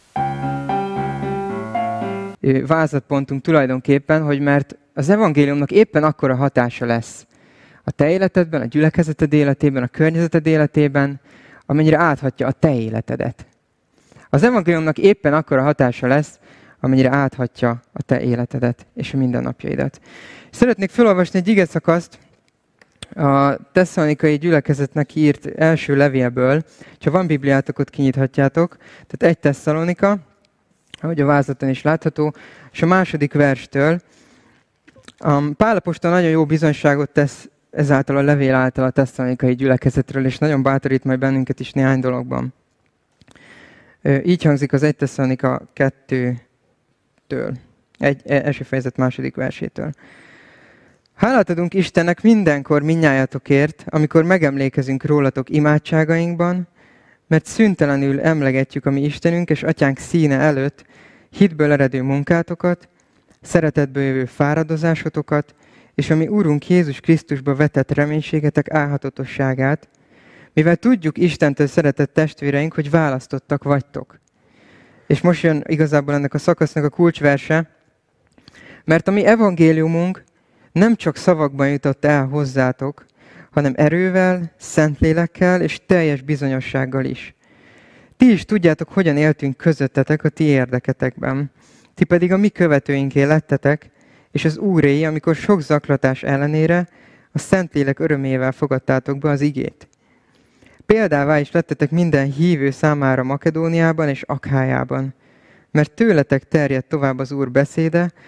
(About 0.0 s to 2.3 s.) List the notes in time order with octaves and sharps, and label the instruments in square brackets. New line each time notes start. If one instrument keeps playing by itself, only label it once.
[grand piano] C#2 [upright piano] G5
[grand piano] C#3
[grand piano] G3 [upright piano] G5
[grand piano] C#2
G3
A2
[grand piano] A2 [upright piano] F5
[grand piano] G3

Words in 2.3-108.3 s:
vázatpontunk tulajdonképpen, hogy mert az evangéliumnak éppen akkora hatása lesz a te életedben, a gyülekezeted életében, a környezeted életében, amennyire áthatja a te életedet. Az evangéliumnak éppen akkora hatása lesz, amennyire áthatja a te életedet és a mindennapjaidat. Szeretnék felolvasni egy ige szakaszt, a tesszalonikai gyülekezetnek írt első levélből, ha van Bibliátok, ott kinyithatjátok. Tehát egy tesszalonika, ahogy a vázlaton is látható, és a második verstől. Um, Pálapostól nagyon jó bizonyságot tesz ezáltal a levél által a tesszalonikai gyülekezetről, és nagyon bátorít majd bennünket is néhány dologban. Így hangzik az egy tesszalonika kettőtől. Egy, e, első fejezet második versétől. Hálát adunk Istennek mindenkor minnyájatokért, amikor megemlékezünk rólatok imádságainkban, mert szüntelenül emlegetjük a mi Istenünk és Atyánk színe előtt hitből eredő munkátokat, szeretetből jövő fáradozásotokat, és ami Úrunk Jézus Krisztusba vetett reménységetek álhatatosságát, mivel tudjuk Istentől szeretett testvéreink, hogy választottak vagytok. És most jön igazából ennek a szakasznak a kulcsverse, mert a mi evangéliumunk nem csak szavakban jutott el hozzátok, hanem erővel, szentlélekkel és teljes bizonyossággal is. Ti is tudjátok, hogyan éltünk közöttetek a ti érdeketekben. Ti pedig a mi követőinké lettetek, és az Úré, amikor sok zaklatás ellenére a Szentlélek örömével fogadtátok be az igét. Példává is lettetek minden hívő számára Makedóniában és Akhájában, mert tőletek terjedt tovább az Úr beszéde,